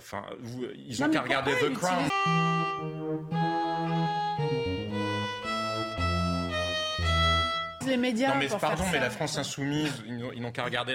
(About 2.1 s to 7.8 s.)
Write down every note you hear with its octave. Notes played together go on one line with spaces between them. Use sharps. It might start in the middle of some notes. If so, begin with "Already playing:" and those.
Already playing: G4
E3
D#3
E3 G#4
G#4
D3 A#4
C3
F#2
G#2
B4
A2 E5
F2 E5
D#5
F2
E2 E5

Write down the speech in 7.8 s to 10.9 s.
les médias non, mais pardon, mais ça la France insoumise, ils n'ont- n'ont qu'à regarder